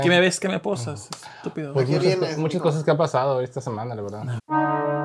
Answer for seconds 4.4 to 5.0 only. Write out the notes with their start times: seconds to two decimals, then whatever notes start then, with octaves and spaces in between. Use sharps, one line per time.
4.50 D3 D#4
4.88 D3